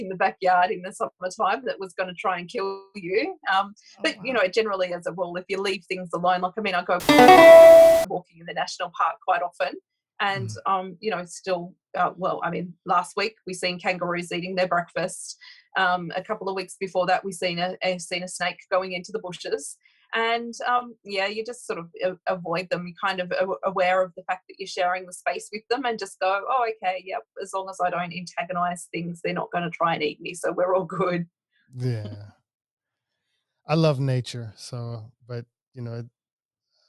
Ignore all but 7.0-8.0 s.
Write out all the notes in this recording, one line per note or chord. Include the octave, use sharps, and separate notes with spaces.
D4
B3
F#4
E4